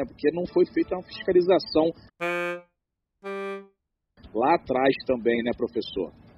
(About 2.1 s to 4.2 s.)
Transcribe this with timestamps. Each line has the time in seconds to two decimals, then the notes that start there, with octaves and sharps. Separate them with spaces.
2.21 F3
3.25 G3